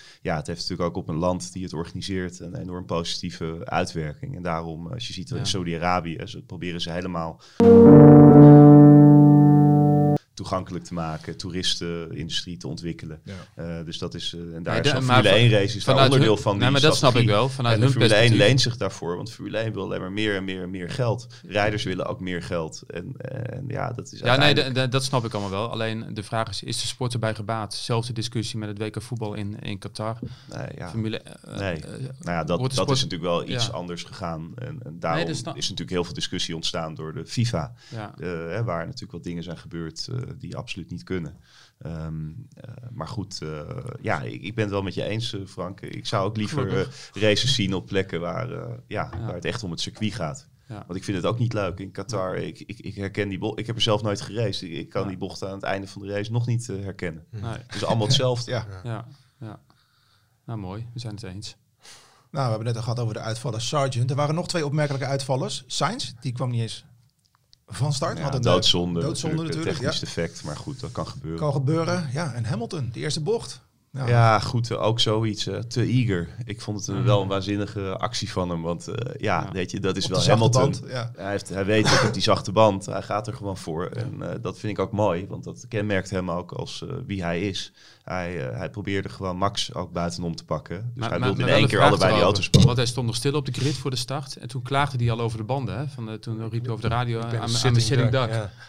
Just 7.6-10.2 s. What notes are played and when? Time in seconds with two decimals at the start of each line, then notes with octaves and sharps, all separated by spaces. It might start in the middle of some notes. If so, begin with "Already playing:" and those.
Already playing: G2 A#3
7.86 D3
8.29 D3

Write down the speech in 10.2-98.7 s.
toegankelijk te maken, toeristenindustrie te ontwikkelen. Ja. Uh, dus dat is, uh, en daar is Formule 1 race is daar onderdeel hun, van. Nee, maar dat snap ik wel. Vanuit en Formule 1 leent zich daarvoor, want Formule 1 wil alleen maar meer en meer en meer geld. Rijders willen ook meer geld. En, en ja, dat is. Ja, nee, dat snap ik allemaal wel. Alleen de vraag is: is de sport erbij gebaat? Zelfde discussie met het WK voetbal in, in Qatar. Nee, ja. Formule, uh, nee. nou ja, dat, dat is natuurlijk wel iets ja. anders gegaan. En, en daarom nee, is natuurlijk heel veel discussie ontstaan door de FIFA, ja. hè, waar natuurlijk wat dingen zijn gebeurd die absoluut niet kunnen. Um, uh, maar goed, uh, ja, ik, ik, ben het wel met je eens, Frank. Ik zou ook liever races zien op plekken waar, ja, ja, waar het echt om het circuit gaat. Ja. Want ik vind het ook niet leuk in Qatar. Ik, ik, ik herken die bocht. Ik heb er zelf nooit geraced. Ik, ik kan ja. die bocht aan het einde van de race nog niet herkennen. Nee. Het is allemaal hetzelfde. ja. Ja. ja. Nou, mooi. We zijn het eens. Nou, we hebben net al gehad over de uitvallen Sargent. Er waren nog twee opmerkelijke uitvallers. Sainz, die kwam niet eens van start. Ja, een doodzonde, doodzonde natuurlijk. natuurlijk technisch ja. defect, maar goed, dat kan gebeuren. Kan gebeuren, ja. En Hamilton, de eerste bocht. Ja, ja goed, uh, ook zoiets. Uh, te eager. Ik vond het uh, wel een waanzinnige actie van hem. Want ja, ja, weet je, dat is wel Hamilton. Band, ja. hij, heeft, hij weet ook op die zachte band. Hij gaat er gewoon voor. En dat vind ik ook mooi. Want dat kenmerkt hem ook als wie hij is. Hij, hij probeerde gewoon Max ook buitenom te pakken. Dus maar, hij wilde in één keer allebei die auto's pakken. Want hij stond nog stil op de grid voor de start. En toen klaagde hij al over de banden. Hè? Van, toen riep hij over de radio aan, aan, de sitting duck.